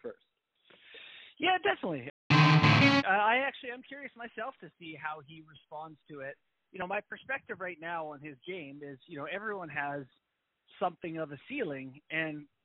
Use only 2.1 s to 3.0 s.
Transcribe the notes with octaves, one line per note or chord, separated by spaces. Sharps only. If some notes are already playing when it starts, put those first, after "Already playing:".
D3 D#3
A2 D3
C#4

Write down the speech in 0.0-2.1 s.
first. Yeah, definitely.